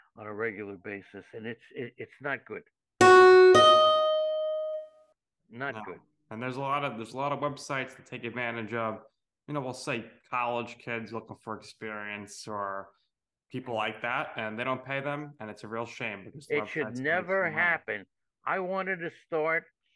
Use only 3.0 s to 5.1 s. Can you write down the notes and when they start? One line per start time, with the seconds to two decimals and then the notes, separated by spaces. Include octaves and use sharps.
3.01 F#4
3.55 D#5